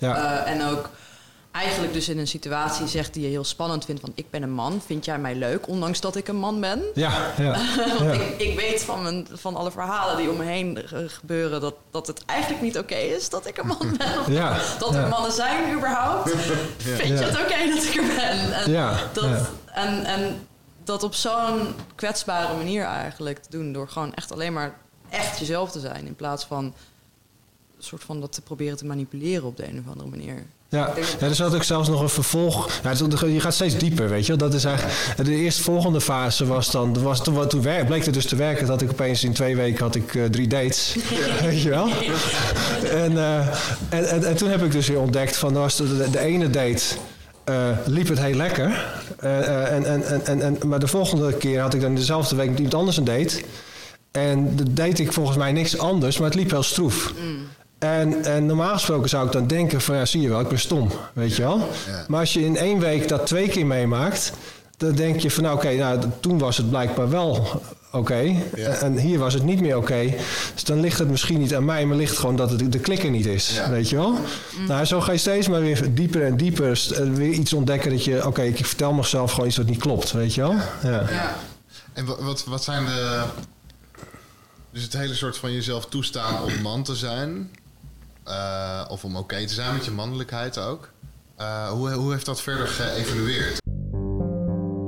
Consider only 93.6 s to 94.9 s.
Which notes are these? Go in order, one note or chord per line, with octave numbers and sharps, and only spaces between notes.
G1
G2
F3
G2